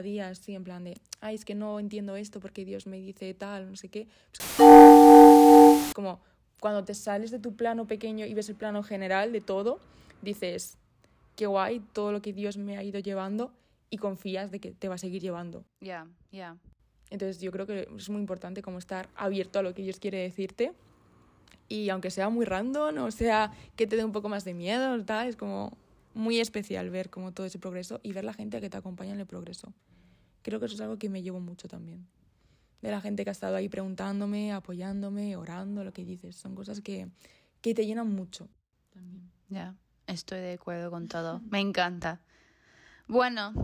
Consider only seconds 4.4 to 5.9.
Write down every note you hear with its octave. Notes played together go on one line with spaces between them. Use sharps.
D4 A#4 F#5 G5 A5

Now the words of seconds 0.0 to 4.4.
a día, así en plan de, ay, es que no entiendo esto porque Dios me dice tal, no sé qué, pues